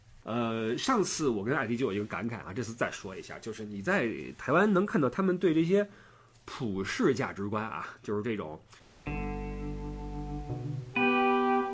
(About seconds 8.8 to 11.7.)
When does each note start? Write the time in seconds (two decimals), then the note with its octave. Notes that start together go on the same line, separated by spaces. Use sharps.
9.07 G1 D3
10.49 B2
10.96 B3 G4 B4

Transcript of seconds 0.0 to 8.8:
呃，上次我跟艾迪就有一个感慨啊，这次再说一下，就是你在台湾能看到他们对这些普世价值观啊，就是这种